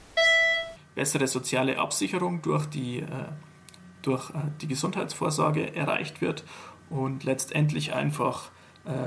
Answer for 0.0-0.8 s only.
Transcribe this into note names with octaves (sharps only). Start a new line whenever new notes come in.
E5